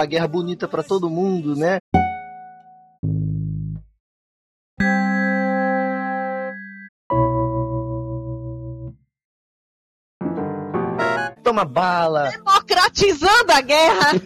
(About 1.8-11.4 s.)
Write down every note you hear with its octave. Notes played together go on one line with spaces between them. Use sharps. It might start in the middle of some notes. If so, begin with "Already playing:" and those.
F#5
G#1
G3 C4 G6 G#6 B6
C2 B2 E4 C#5 B5
F2 E3
G2 D3 D#3
A1 F2 B2 G4 C#6
F4 A#4 C#5 E5 A#5
G#5 F#6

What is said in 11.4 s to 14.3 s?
Toma bala. Democratizando a guerra!